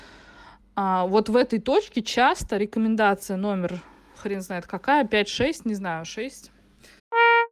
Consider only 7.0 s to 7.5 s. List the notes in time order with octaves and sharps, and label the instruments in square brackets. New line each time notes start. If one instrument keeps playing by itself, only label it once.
[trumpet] A#4